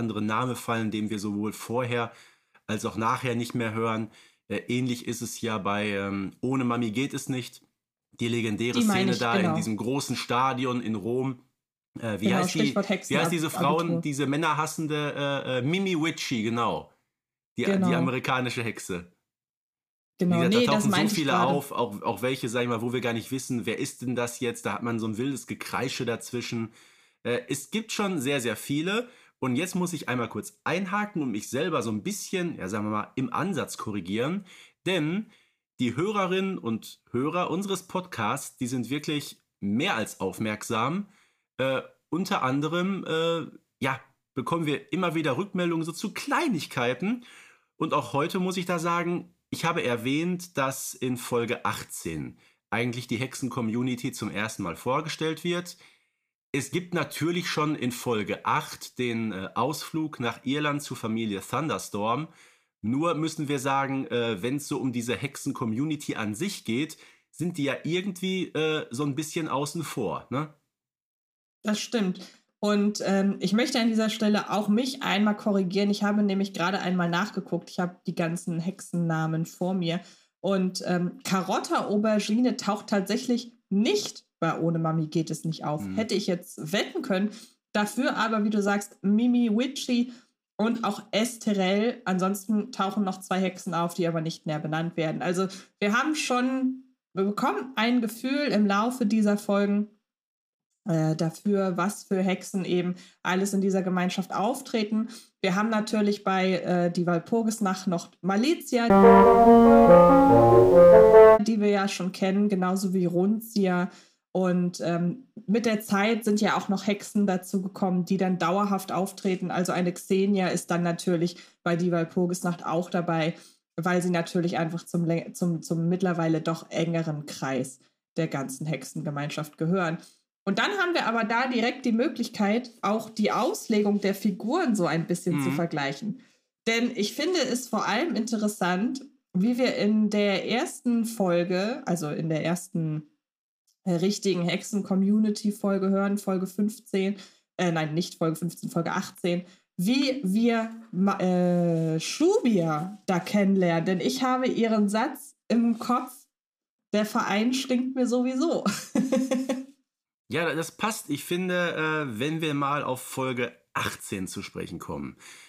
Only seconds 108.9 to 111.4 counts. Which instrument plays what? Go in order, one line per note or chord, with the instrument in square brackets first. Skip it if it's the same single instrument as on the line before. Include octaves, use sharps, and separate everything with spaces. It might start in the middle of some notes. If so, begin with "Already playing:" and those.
Already playing: [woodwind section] G3
A#3
A#3
A#3
C#4
F3
C#4
A#2
F#2
F3
A3
A3